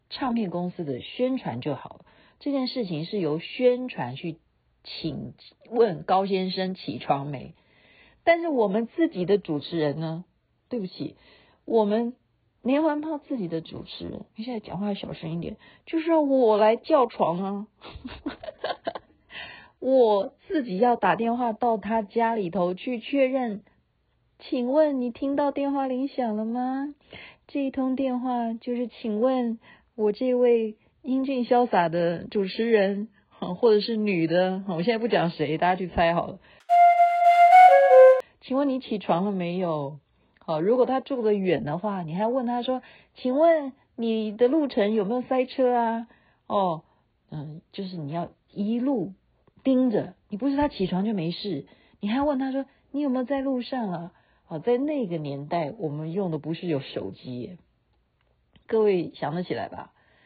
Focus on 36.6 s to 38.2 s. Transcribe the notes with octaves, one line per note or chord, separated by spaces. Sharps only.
F5
F5
F5
F#5
C#5
C5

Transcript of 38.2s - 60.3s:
请问你起床了没有？好，如果他住得远的话，你还问他说：“请问你的路程有没有塞车啊？”哦，嗯，就是你要一路盯着，你不是他起床就没事，你还问他说：“你有没有在路上啊？”好，在那个年代，我们用的不是有手机，各位想得起来吧？